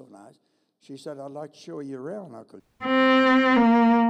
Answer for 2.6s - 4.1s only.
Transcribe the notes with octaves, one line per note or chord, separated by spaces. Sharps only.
C4
A#3